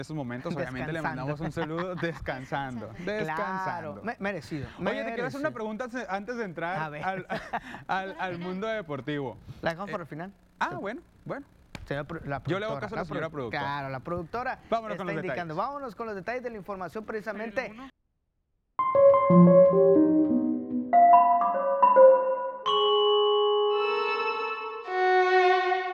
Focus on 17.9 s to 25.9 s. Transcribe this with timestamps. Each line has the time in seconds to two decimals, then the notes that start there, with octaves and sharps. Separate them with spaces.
18.79 C6
18.95 C#5
19.14 C6
19.30 F3
19.47 C#5
19.73 G4
19.96 D#4
20.30 B3
20.93 F5
21.13 B5
21.41 D6
21.54 C#5
21.82 B5
21.96 C5
22.66 G#4 C6 C#6 F#7
23.74 A4 A#4 E6
24.88 F#4